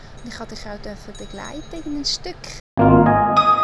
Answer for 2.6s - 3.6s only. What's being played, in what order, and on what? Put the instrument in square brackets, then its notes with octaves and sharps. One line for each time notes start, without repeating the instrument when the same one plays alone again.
[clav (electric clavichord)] G#1 A#3 F4
D#5 G#5
[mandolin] D#6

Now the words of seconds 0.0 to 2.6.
Und ich durfte dich auch begleiten in ein Stück.